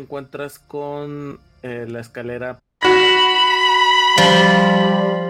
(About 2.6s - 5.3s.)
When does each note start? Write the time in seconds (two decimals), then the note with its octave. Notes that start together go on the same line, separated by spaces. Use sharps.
2.83 F#4 B5 A#6
4.18 F3 G3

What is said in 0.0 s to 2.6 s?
encuentras con eh, la escalera